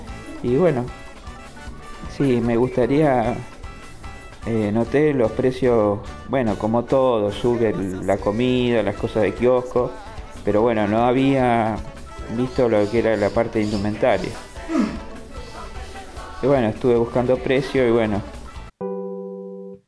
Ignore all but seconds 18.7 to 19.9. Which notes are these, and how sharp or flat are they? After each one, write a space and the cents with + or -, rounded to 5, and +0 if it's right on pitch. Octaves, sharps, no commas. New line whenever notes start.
F#3 +35 G4 +0 B4 +0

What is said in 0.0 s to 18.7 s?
Y bueno, sí, me gustaría... eh, noté los precios, bueno, como todo, sube la comida, las cosas de kiosco, pero bueno, no había visto lo que era la parte indumentaria. Y bueno, estuve buscando precio y bueno,